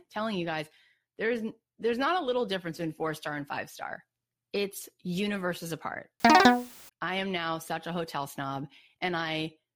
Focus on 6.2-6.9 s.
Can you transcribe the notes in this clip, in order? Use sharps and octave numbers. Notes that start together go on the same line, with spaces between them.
A#3
D#4
F#4
G4
B3